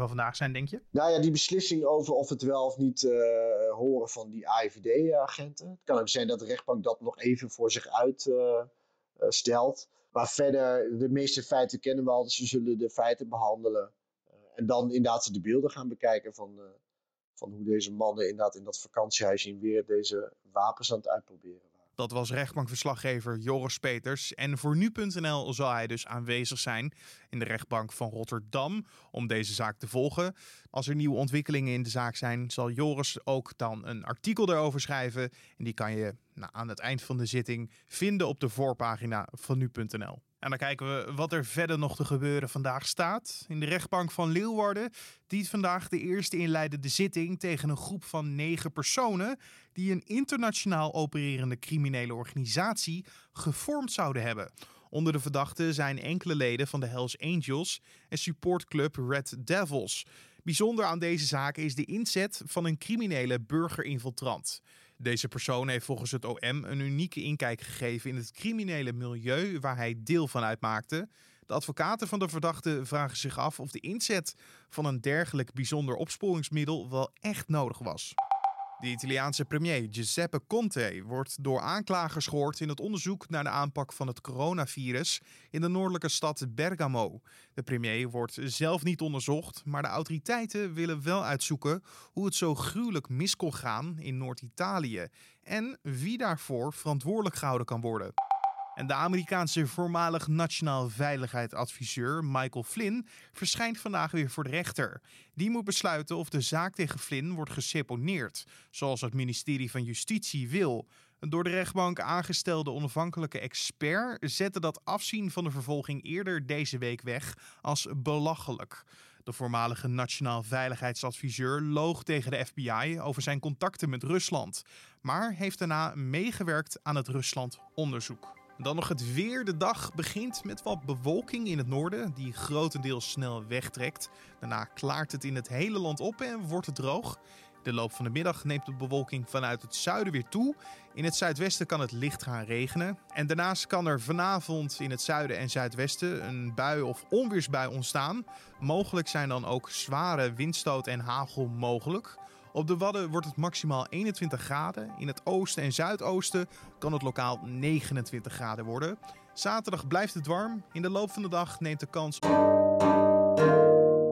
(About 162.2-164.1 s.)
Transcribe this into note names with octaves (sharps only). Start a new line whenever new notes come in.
G2 G3 D#4
G2 G3 D#4
D#3 A#3 F4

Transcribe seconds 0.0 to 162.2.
van vandaag zijn, denk je? Nou ja, die beslissing over of het wel of niet horen van die AIVD-agenten. Het kan ook zijn dat de rechtbank dat nog even voor zich uitstelt. maar verder, de meeste feiten kennen we al, dus we zullen de feiten behandelen. en dan inderdaad de beelden gaan bekijken van van hoe deze mannen inderdaad in dat vakantiehuis in weer deze wapens aan het uitproberen waren. Dat was rechtbankverslaggever Joris Peters. En voor nu.nl zal hij dus aanwezig zijn in de rechtbank van Rotterdam om deze zaak te volgen. Als er nieuwe ontwikkelingen in de zaak zijn, zal Joris ook dan een artikel erover schrijven. En die kan je nou, aan het eind van de zitting vinden op de voorpagina van nu.nl. En dan kijken we wat er verder nog te gebeuren vandaag staat. In de rechtbank van Leeuwarden dient vandaag de eerste inleidende zitting tegen een groep van negen personen die een internationaal opererende criminele organisatie gevormd zouden hebben. Onder de verdachten zijn enkele leden van de Hells Angels en supportclub Red Devils. Bijzonder aan deze zaak is de inzet van een criminele burgerinfiltrant. Deze persoon heeft volgens het OM een unieke inkijk gegeven in het criminele milieu waar hij deel van uitmaakte. De advocaten van de verdachte vragen zich af of de inzet van een dergelijk bijzonder opsporingsmiddel wel echt nodig was. De Italiaanse premier Giuseppe Conte wordt door aanklagers gehoord in het onderzoek naar de aanpak van het coronavirus in de noordelijke stad Bergamo. De premier wordt zelf niet onderzocht, maar de autoriteiten willen wel uitzoeken hoe het zo gruwelijk mis kon gaan in Noord-Italië en wie daarvoor verantwoordelijk gehouden kan worden. En de Amerikaanse voormalig nationaal veiligheidsadviseur Michael Flynn verschijnt vandaag weer voor de rechter. Die moet besluiten of de zaak tegen Flynn wordt geseponeerd, zoals het ministerie van Justitie wil. Een door de rechtbank aangestelde onafhankelijke expert zette dat afzien van de vervolging eerder deze week weg als belachelijk. De voormalige nationaal veiligheidsadviseur loog tegen de FBI over zijn contacten met Rusland, maar heeft daarna meegewerkt aan het Rusland-onderzoek. Dan nog het weer. De dag begint met wat bewolking in het noorden, die grotendeels snel wegtrekt. Daarna klaart het in het hele land op en wordt het droog. De loop van de middag neemt de bewolking vanuit het zuiden weer toe. In het zuidwesten kan het licht gaan regenen. En daarnaast kan er vanavond in het zuiden en zuidwesten een bui of onweersbui ontstaan. Mogelijk zijn dan ook zware windstoot en hagel mogelijk. Op de Wadden wordt het maximaal 21 graden. In het oosten en zuidoosten kan het lokaal 29 graden worden. Zaterdag blijft het warm. In de loop van de dag neemt de kans